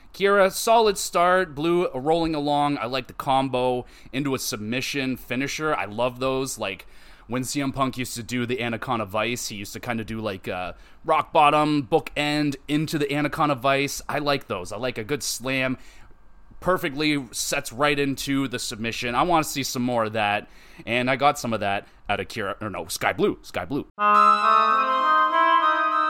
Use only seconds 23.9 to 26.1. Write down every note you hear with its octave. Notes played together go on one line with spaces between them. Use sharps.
G#3
E6
A3 D#6
C4
C6
D#4
E4 C6
D#4 D#6
D#4 E6